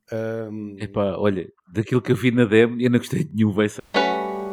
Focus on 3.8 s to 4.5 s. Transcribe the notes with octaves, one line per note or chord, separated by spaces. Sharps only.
G3 A3 C#4 F#4 B4
F#3
G3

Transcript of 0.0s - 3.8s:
Ahm, Epá, olha, daquilo que eu vi na demo, eu não gostei de nenhum voice